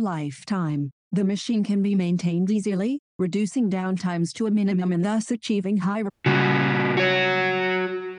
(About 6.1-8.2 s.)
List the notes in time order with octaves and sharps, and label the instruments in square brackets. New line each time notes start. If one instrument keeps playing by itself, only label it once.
[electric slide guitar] A#2 F#4 [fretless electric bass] C#3 G3
[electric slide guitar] F#4 C#5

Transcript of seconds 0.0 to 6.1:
lifetime. The machine can be maintained easily, reducing downtimes to a minimum and thus achieving higher